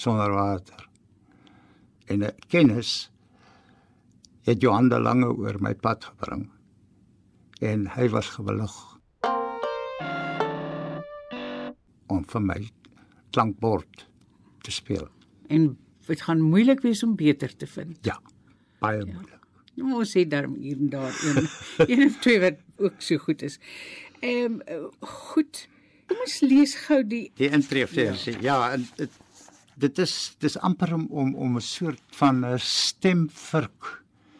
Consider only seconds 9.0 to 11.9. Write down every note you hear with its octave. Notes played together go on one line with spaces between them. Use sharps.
A#3 C4 A#4
C5 D5
D#3 F3 C#4 F5
A4 D5
B3 D4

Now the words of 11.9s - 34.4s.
om vir my klankbord te speel. En dit gaan moeilik wees om beter te vind. Ja. Baie ja. moeilik. Nou moet sê daar hier en daar een een of twee wat ook so goed is. Ehm um, goed. Kom ons lees gou die die intree-versie. Ja, ja en dit dit is dis amper om om 'n soort van 'n stemvirk